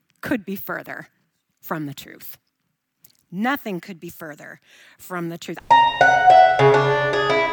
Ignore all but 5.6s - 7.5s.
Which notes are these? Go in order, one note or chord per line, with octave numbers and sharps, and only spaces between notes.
A#5
F#5
E5
C#3
D4
G#4
E4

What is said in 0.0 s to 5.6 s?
could be further from the truth. Nothing could be further from the truth.